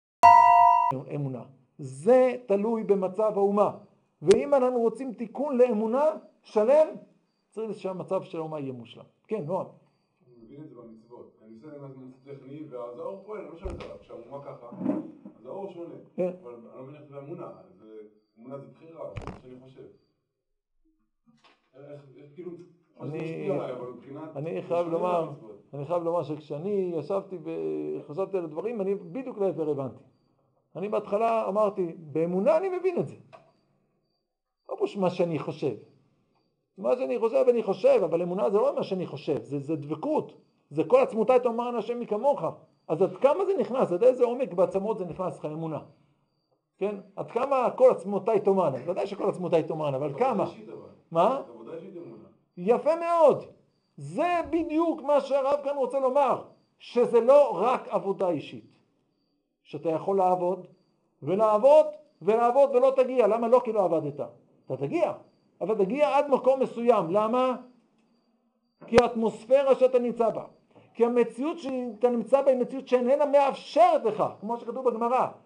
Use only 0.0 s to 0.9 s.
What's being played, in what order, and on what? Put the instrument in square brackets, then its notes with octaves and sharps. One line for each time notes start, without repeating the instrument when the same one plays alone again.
[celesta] F5 A#5 [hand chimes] B5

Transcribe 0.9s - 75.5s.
אמונה? זה תלוי במצב האומה. ואם אנחנו רוצים תיקון לאמונה שלם, צריך שהמצב של האומה יהיה מושלם. כן, נועם. אני מבין את זה במצוות. אני עושה להם משהו טכני, ואז האור פועל, לא משנה זה, כשהאומה ככה, אז האור שונה. כן. אבל אני לא מבין איך זה באמונה, זה- אמונה זה בחירה, זה מה שאני חושב. איך, כאילו, אני- זה זה חייב לומר. אני חייב לומר שכשאני ישבתי וחשבתי על הדברים, אני בדיוק להפר הבנתי. אני בהתחלה אמרתי, באמונה אני מבין את זה. לא פשוט מה שאני חושב. מה שאני חושב אני חושב, אבל אמונה זה לא מה שאני חושב, זה, זה דבקות. זה כל עצמותי תאמרנה השם מכמוך. אז עד כמה זה נכנס, עד איזה עומק בעצמות זה נכנס לך אמונה. כן? עד כמה כל עצמותי תאמרנה, ודאי שכל עצמותי תאמרנה, אבל כמה? מה? יפה מאוד. זה בדיוק מה שהרב כאן רוצה לומר, שזה לא רק עבודה אישית. שאתה יכול לעבוד, ולעבוד, ולעבוד ולא תגיע. למה לא כי לא עבדת? אתה תגיע, אבל תגיע עד מקום מסוים. למה? כי האטמוספירה שאתה נמצא בה, כי המציאות שאתה נמצא בה היא מציאות שאיננה מאפשרת לך, כמו שכתוב בגמרא,